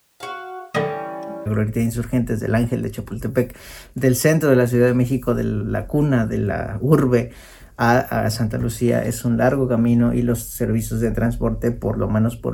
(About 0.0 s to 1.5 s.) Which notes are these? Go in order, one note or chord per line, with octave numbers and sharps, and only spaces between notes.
F#4 F5
D3 E3 G3 C#4 D#5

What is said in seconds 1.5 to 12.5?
Glorieta de Insurgentes, del Ángel de Chapultepec, del centro de la Ciudad de México, de la cuna, de la urbe a, Santa Lucía es un largo camino y los servicios de transporte, por lo menos por